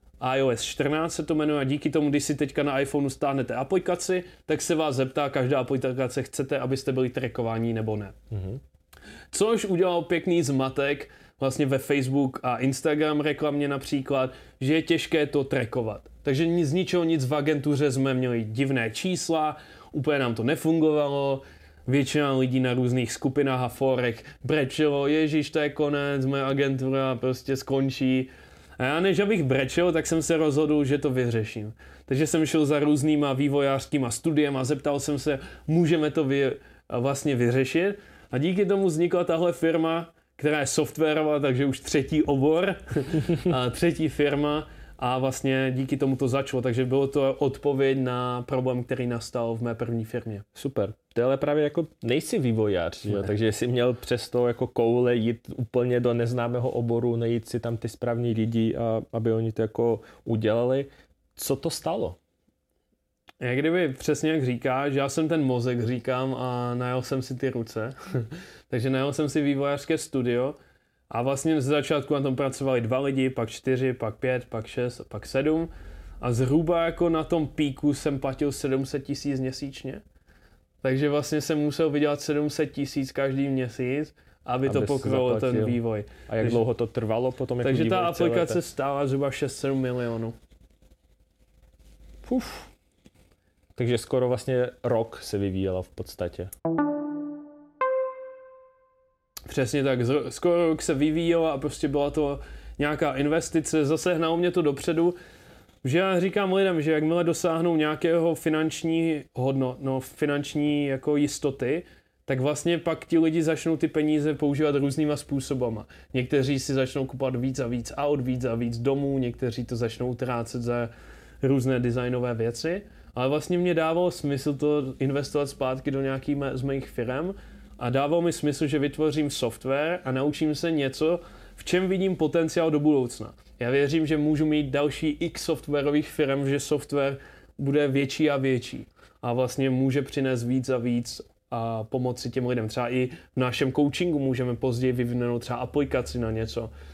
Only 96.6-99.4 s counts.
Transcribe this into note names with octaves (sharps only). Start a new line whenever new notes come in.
E3
D4
C5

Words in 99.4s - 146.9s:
Přesně tak, skoro rok se vyvíjela a prostě byla to nějaká investice, zase hnalo mě to dopředu, že já říkám lidem, že jakmile dosáhnou nějakého finanční hodno, no, finanční jako jistoty, tak vlastně pak ti lidi začnou ty peníze používat různýma způsobama. Někteří si začnou kupovat víc a víc aut, víc a víc domů, někteří to začnou utrácet za různé designové věci, ale vlastně mě dávalo smysl to investovat zpátky do nějaký z mých firm a dávalo mi smysl, že vytvořím software a naučím se něco, v čem vidím potenciál do budoucna. Já věřím, že můžu mít další x softwarových firm, že software bude větší a větší a vlastně může přinést víc a víc a pomoci těm lidem. Třeba i v našem coachingu můžeme později vyvinout třeba aplikaci na něco.